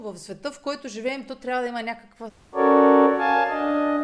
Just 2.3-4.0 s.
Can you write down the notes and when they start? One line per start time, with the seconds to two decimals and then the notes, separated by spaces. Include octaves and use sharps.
2.55 C#4 F#4 A4 A#4 C#5 D5
3.18 F5 G#5 A5
3.49 D4 D#5